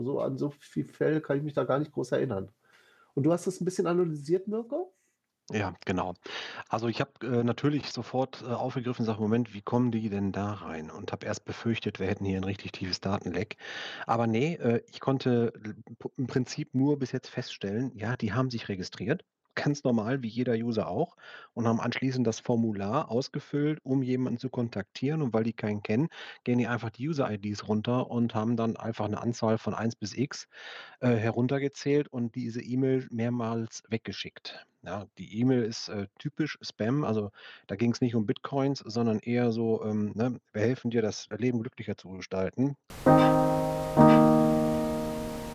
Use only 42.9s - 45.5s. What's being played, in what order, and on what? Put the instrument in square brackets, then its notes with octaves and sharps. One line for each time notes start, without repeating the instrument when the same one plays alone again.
[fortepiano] D#3 C4 D#4
D#3 A#3 D#4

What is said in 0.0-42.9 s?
so an so viele Fälle kann ich mich da gar nicht groß erinnern. Und du hast das ein bisschen analysiert, Mirko? Ja, genau. Also ich habe äh, natürlich sofort äh, aufgegriffen, sage, Moment, wie kommen die denn da rein? Und habe erst befürchtet, wir hätten hier ein richtig tiefes Datenleck. Aber nee, äh, ich konnte im Prinzip nur bis jetzt feststellen, ja, die haben sich registriert ganz normal, wie jeder User auch, und haben anschließend das Formular ausgefüllt, um jemanden zu kontaktieren. Und weil die keinen kennen, gehen die einfach die User-IDs runter und haben dann einfach eine Anzahl von 1 bis x äh, heruntergezählt und diese E-Mail mehrmals weggeschickt. Ja, die E-Mail ist äh, typisch Spam, also da ging es nicht um Bitcoins, sondern eher so, ähm, ne, wir helfen dir, das Leben glücklicher zu gestalten.